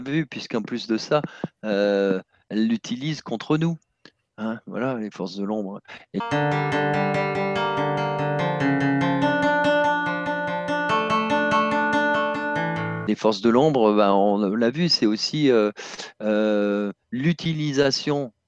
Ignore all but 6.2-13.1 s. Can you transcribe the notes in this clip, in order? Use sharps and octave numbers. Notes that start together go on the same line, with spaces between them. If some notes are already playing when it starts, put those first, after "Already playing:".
Already playing: A#3
D3
G3
D3
G3
G3
G3
A#3
D3
A#3
D3
F3
C#3
C#3
F3
D4
D4
D4
D4
F3
D4
F3
D4
A3
A3
D4
A3
D4
D4
A3
D4
E3
A2